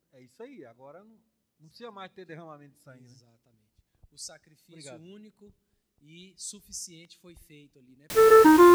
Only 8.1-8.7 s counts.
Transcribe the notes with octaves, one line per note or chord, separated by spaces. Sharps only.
A4
A4
D#4
F4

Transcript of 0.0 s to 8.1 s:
é isso aí, agora não, não precisa mais ter derramamento de sangue, né? Exatamente. O sacrifício Obrigado. único e suficiente foi feito ali, né?